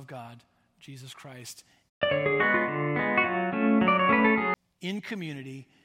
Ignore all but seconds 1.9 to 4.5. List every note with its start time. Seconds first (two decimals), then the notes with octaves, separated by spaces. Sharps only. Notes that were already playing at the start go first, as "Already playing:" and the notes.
2.03 D5
2.11 D3 C#5
2.26 G#4
2.40 G#3 B3 F#4
2.54 F4
2.68 D3
2.96 G#3 B3
3.18 F#4
3.24 F#3 F4
3.53 A3 C#4
3.81 F#3
3.88 D5
3.99 C#5
4.09 A3 C#4 B4
4.24 A4
4.38 F#3 G#4